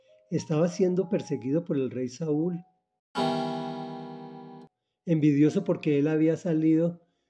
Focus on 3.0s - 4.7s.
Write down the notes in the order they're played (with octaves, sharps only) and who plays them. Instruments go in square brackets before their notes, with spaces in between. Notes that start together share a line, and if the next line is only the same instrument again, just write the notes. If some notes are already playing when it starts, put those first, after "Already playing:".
[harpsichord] D#3 E3 G3 B3 C#4